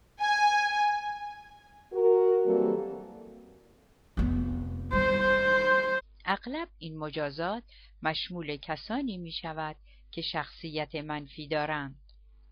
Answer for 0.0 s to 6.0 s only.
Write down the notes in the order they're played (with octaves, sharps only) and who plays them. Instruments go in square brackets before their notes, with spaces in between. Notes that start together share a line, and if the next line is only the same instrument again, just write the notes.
[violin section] G#5
[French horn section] F#4 A#4
E3 F#3 G3 A#3 C4 A4
[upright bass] F1 B3
[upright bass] G3 [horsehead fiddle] C5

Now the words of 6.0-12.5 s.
اغلب این مجازات مشمول کسانی می شود که شخصیت منفی دارند.